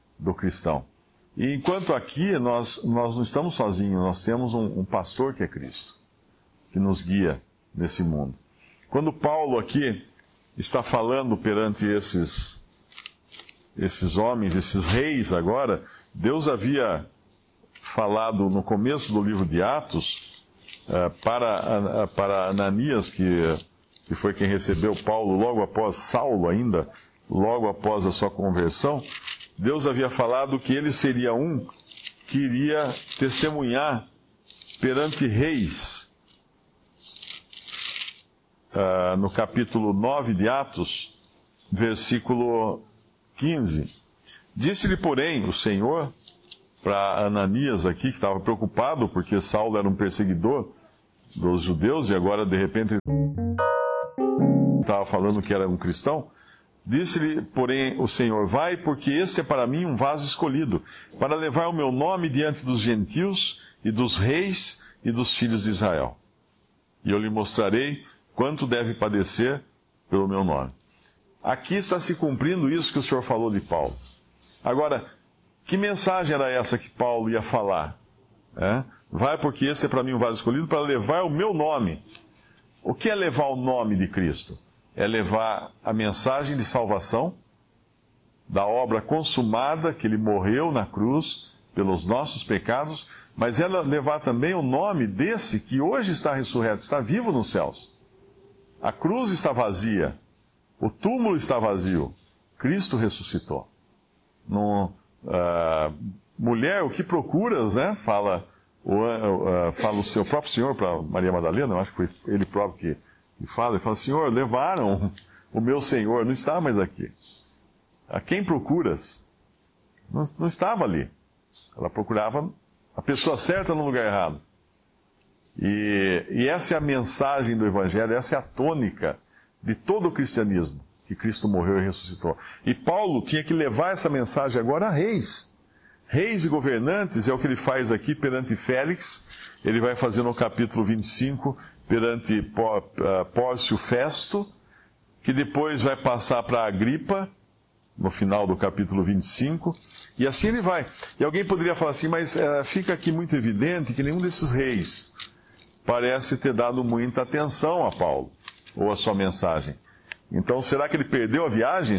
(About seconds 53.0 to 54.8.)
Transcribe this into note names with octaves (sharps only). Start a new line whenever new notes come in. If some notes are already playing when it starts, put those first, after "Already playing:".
C#2 D3 C#4
F#2 A#3
B4 C#5 D#5 A#5 D#6 F#6
C4 G4 G#4
C#3 F3 G#3 A#3 C4 C#4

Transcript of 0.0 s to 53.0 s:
do cristão. E enquanto aqui nós, nós não estamos sozinhos, nós temos um, um pastor que é Cristo, que nos guia nesse mundo. Quando Paulo aqui está falando perante esses, esses homens, esses reis agora, Deus havia falado no começo do livro de Atos uh, para, uh, para Ananias, que, que foi quem recebeu Paulo logo após Saulo ainda, logo após a sua conversão, Deus havia falado que ele seria um que iria testemunhar perante reis. Uh, no capítulo 9 de Atos, versículo 15. Disse-lhe, porém, o Senhor, para Ananias aqui, que estava preocupado porque Saulo era um perseguidor dos judeus e agora de repente ele